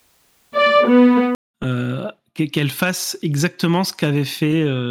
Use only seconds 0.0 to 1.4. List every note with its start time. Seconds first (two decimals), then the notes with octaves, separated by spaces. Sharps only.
0.56 D5
0.88 B3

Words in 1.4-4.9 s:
euh, qu'e- qu'elle fasse exactement ce qu'avait fait.